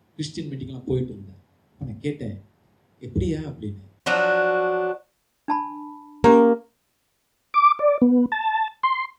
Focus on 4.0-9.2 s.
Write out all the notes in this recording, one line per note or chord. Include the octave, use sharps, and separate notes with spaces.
F3 F#3 D4 F#4
D4 A5 B5
A#3 C#4 G4 A#5
D6
D5
B3
A5
C6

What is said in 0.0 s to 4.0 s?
கிறிஸ்டின் மீட்டிங்லாம் போயிட்டு இருந்தேன் அப்ப நான் கேட்டேன் எப்படியா? அப்படின்னு.